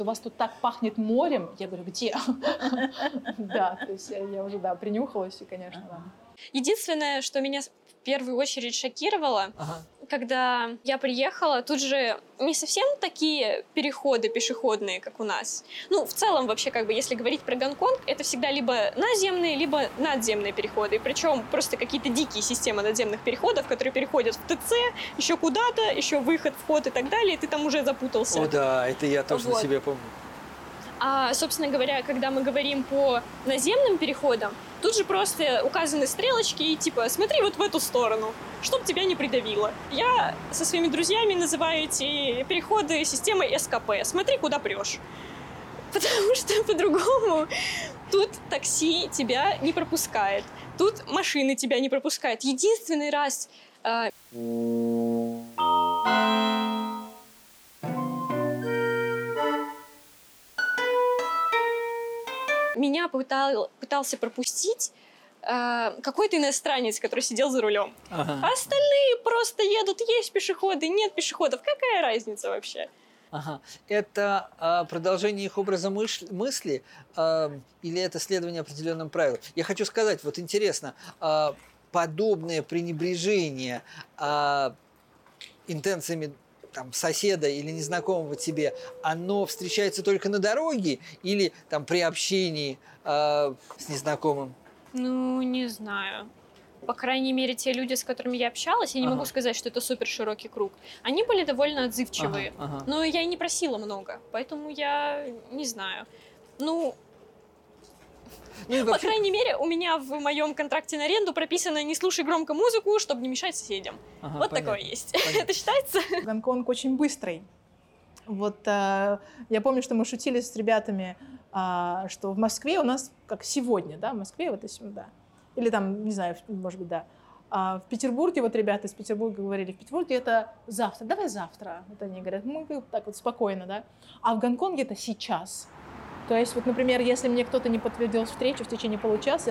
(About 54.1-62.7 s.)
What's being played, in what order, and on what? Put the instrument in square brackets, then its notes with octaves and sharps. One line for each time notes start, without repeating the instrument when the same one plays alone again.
[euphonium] A#2
[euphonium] F2 [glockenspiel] A#5 D#6 G7
[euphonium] A3 [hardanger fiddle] C4 E5 [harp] F#5 C6 F#6
[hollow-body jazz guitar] D3 F3 B3 [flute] F#5
[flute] C6
[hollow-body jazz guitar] B2 D4 C6 [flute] D5
[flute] A#4 [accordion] G6
[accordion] D4 A4 B5
[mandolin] F#6
B4
E5
A#4
C5
D5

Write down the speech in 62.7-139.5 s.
меня пытал- пытался пропустить э, какой-то иностранец, который сидел за рулем. Ага. А остальные просто едут, есть пешеходы, нет пешеходов. Какая разница вообще? Ага. Это а, продолжение их образа мыш- мысли а, или это следование определенным правилам? Я хочу сказать, вот интересно, а, подобное пренебрежение а, интенциями там, соседа или незнакомого тебе, оно встречается только на дороге или там при общении а, с незнакомым? Ну, не знаю. По крайней мере, те люди, с которыми я общалась, я не Ага. могу сказать, что это супер широкий круг. Они были довольно отзывчивые. Ага, ага. Но я и не просила много, поэтому я не знаю. Ну, Ну и по вообще- крайней мере, у меня в моем контракте на аренду прописано «не слушай громко музыку, чтобы не мешать соседям». Ага, вот понятно, такое есть. понятно. Это считается? Гонконг очень быстрый. Вот э, я помню, что мы шутили с ребятами, а, что в Москве у нас, как сегодня, да, в Москве вот если, да, или там, не знаю, может быть, да. А в Петербурге, вот ребята из Петербурга говорили, в Петербурге это завтра, давай завтра. Вот они говорят, мы так вот спокойно, да. А в Гонконге это сейчас. То есть, вот, например, если мне кто-то не подтвердил встречу в течение получаса,